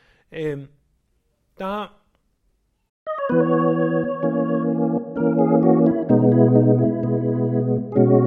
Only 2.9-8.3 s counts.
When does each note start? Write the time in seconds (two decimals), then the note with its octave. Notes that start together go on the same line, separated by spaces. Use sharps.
3.07 D#5
3.18 C#5
3.29 E3 B3 B4
3.41 C#5
4.23 E3 A#3 C#4
5.16 E3 A#3 C#4 A#4
5.39 G#4
5.63 F#4
5.86 E4
6.09 B2 G#3 B3 D#4
6.32 E4
6.55 D#4
6.79 E4
7.03 B2 G#3 B3
7.92 G#4
7.95 B2 G#3 C#4 F#4